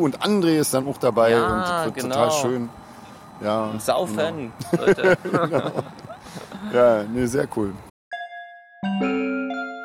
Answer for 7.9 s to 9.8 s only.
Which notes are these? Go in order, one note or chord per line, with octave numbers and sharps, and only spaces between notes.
F5 G#6
G3 F#5 G6 F7
C4 A4 C#5 F6 D7 D#7
F5 F6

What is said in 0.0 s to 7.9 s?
Und André ist dann auch dabei Ja, und wird genau. total schön. Ja, Saufen, Leute. ja, nee, sehr cool.